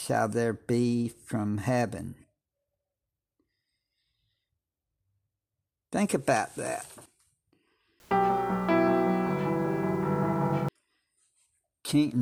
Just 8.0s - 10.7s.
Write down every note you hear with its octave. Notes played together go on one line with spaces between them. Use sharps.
B1 G4
F#3
B1
B2 E4
B1
F#3
G1
E3
G3
F#2
G1
E3
F#1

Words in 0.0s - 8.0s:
shall there be from heaven. Think about that.